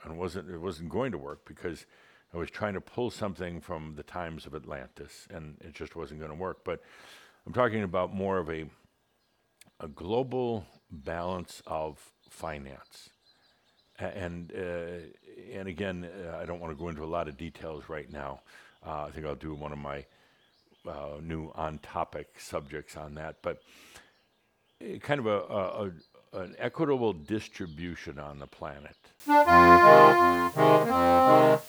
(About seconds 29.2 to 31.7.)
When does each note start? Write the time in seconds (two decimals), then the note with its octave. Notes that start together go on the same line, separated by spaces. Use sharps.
29.29 D4
29.47 F2 F4
29.82 C3 D#3 G#3
30.18 F2
30.54 C3 D#3 G#3
30.84 A#3
30.89 F2 C4
31.25 C3 D#3 G#3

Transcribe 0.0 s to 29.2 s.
And wasn't it wasn't going to work because I was trying to pull something from the times of Atlantis, and it just wasn't going to work. But I'm talking about more of a a global balance of finance. And, uh, and again, uh, I don't want to go into a lot of details right now. Uh, I think I'll do one of my uh, new on topic subjects on that. But uh, kind of a, a, a, an equitable distribution on the planet